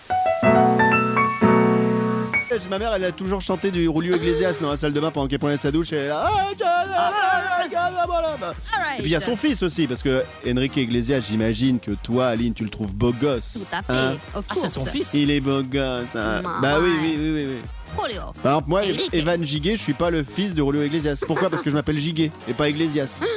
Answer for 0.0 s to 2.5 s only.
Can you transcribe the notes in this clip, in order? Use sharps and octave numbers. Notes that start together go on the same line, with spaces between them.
F#5
E5
B2 F#3 A3 E5
F#5
A5 A6
E6 E7
C#6 C#7
B2 F#3 A3
C#7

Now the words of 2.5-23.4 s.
ma mère, elle a toujours chanté du Julio Iglesias dans la salle de bain pendant qu'elle prenait sa douche. Et elle puis il y a son fils aussi, parce que Enrique Iglesias, j'imagine que toi, Aline, tu le trouves beau gosse. Tout à fait, hein. of Ah, c'est son fils Il est beau gosse. hein. Bah oui, oui, oui, oui. oui. Oh, Léo. Par exemple, moi, Enrique. Evan Giguet, je suis pas le fils de Julio Iglesias. Pourquoi? Parce que je m'appelle Giguet et pas Iglesias.